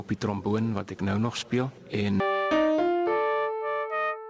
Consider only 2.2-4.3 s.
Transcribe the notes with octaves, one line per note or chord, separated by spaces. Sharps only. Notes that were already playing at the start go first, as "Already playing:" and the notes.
Already playing: G4 D5
D#4
F4
A4 D5
D5
D#5